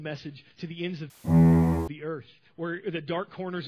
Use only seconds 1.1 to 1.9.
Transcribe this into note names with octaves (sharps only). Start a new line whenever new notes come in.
E2